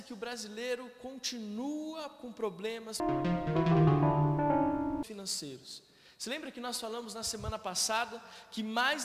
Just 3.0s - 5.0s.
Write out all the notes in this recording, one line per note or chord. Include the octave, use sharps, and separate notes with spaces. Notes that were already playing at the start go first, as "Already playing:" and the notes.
Already playing: D#4 F4
C#3
F3
D#3
E3 E4 F#4
E3
F4 G4
D#3
D3 F#4 G#4
D4 E4
D4
C#4 D#4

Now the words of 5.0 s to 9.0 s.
financeiros? Você lembra que nós falamos na semana passada que mais